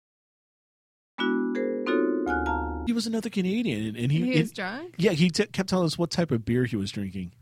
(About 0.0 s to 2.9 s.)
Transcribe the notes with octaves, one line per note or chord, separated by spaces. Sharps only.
G#3 B3 D4 E4 F#4
G#4 A#4 C5
C4 D#4 F4 F#4 A4 C#5
D2 G#5 F6 F#6
F5 A5 A#5 F6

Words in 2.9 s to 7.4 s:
He was another Canadian, and, and he, He it- was drunk. yeah, he t- kept telling us what type of beer he was drinking.